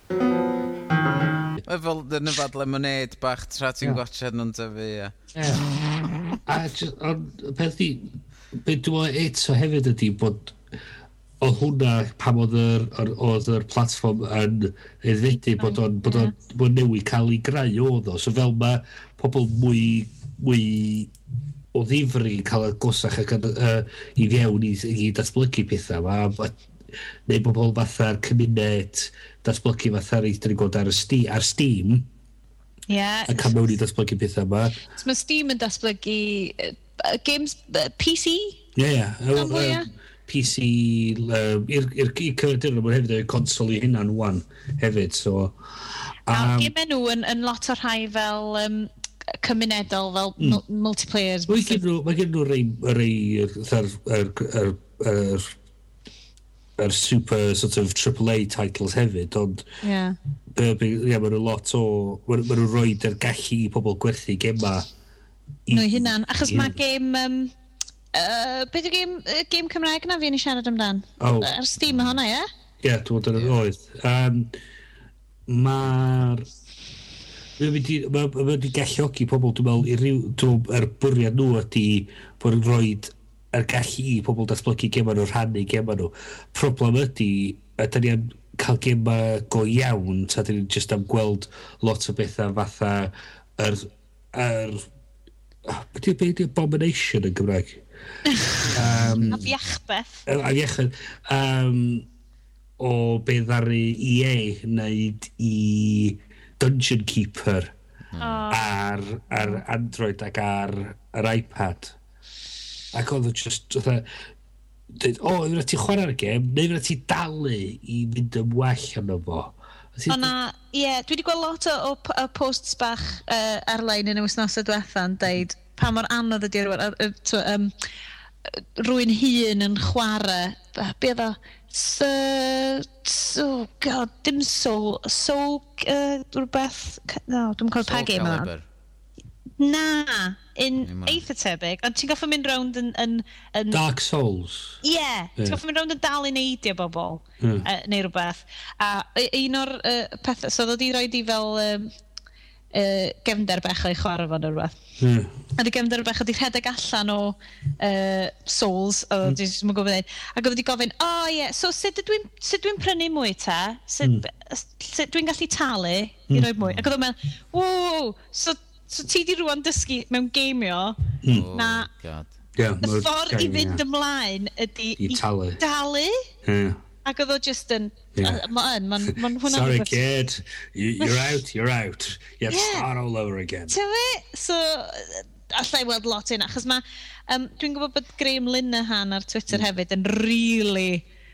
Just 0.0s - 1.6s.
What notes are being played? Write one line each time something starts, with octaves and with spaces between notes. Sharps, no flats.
F#3
B3
F3
D#3
C#3
D#3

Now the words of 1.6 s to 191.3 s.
Ie, fel yn y lemonade bach tra ti'n gwachod nhw'n tyfu, ie. A peth di, beth dwi'n eto hefyd ydy bod o hwnna pam oedd yr, yr, oedd yr platform yn eddedu bod o'n bod o'n bod newid cael ei greu oedd o. So fel mae pobl mwy, mwy o ddifri cael y gosach ac yn, uh, i fewn i, i datblygu pethau yma. Neu bobl fatha'r cymuned datblygu fatha'r eithaf ni gweld ar, y sti, ar Steam. Yeah. A cael mewn i datblygu pethau yma. So mae Steam yn datblygu uh, games uh, PC? Ie, yeah, ie. Yeah. PC um, i'r cyfrifiadur nhw hefyd o'r consol i hynna'n wan hefyd. So, um, Gymau nhw yn, yn lot o rhai fel um, cymunedol, fel mm. multiplayers. Mae gen nhw, mae gen nhw rei, rei yr, yr, yr, yr, yr super sort of AAA titles hefyd, ond yeah. Be, yeah, mae nhw lot o, mae nhw'n roed yr gallu i pobl gwerthu gemau. Nhw hynna'n, achos yeah. mae gem um, Uh, beth yw gêm, uh, gêm Cymraeg na fi yn i siarad amdan? Oh. Ar Steam hwnna, ie? Ie, dwi'n bod yn oedd. Um, Mae'r... Mae wedi ma, ma galluogi pobl, dwi'n meddwl, i ryw... Dwi'n meddwl, er bwriad nhw ydy bod yn rhoi yr gallu i pobl datblygu gema nhw, rhannu gema nhw. Problem ydy, ydy ni am cael gema go iawn, ta ydy ni'n just am gweld lot o bethau fatha yr... yr Beth yw Abomination yn Gymraeg? Um, a fiachbeth. A fiachbeth. Um, o be ddari EA wneud i Dungeon Keeper oh. ar, ar Android ac ar yr iPad. Ac oedd o just, oedd e, dweud, o, oh, ydyn ti y gem, neu ydyn ti dalu i fynd yn well yno fo. O na, ie, yeah, dwi wedi gweld lot o, o, o posts bach uh, ar-lein yn y wythnosau diwethaf yn dweud, pa mor anodd ydy rhywun, um, rwy'n hun yn chwarae, be oedd ddo, so, oh god, dim soul, soul, uh, rhywbeth, no, dwi'n cael pagu yma. Na, in eitha tebyg, ond ti'n goffa mynd rownd yn, yn, yn... Dark Souls. Ie, yeah, yeah. ti'n goffa mynd rownd yn dal i neidio bobl, mm. uh, neu rhywbeth. A e, un o'r uh, pethau, so ddod i roed i fel um, uh, gefnder bech o'i chwarae neu rhywbeth. Mm. A di gefnder bech wedi rhedeg allan o uh, souls, o mm. dwi'n gwybod dweud, ac oedd wedi gofyn, o oh, ie, yeah, so sut dwi'n dwi prynu mwy ta? Sut, mm. sut dwi'n gallu talu i hmm. roi mwy? Ac oedd o'n meddwl, wow, so, so ti di rwan dysgu mewn geimio mm. Oh, na... Oh, God. Yeah, y ffordd i fynd ymlaen ydy i, i talu. dalu. Yeah. Ac oedd o just yn... Yeah. Mae'n ma, ma, ma hwnna... Sorry kid, you, you're out, you're out. You have yeah. start all over again. Ti'n fi? So, allai weld lot un, achos mae... Um, Dwi'n gwybod bod Graham Linehan ar Twitter mm. hefyd yn really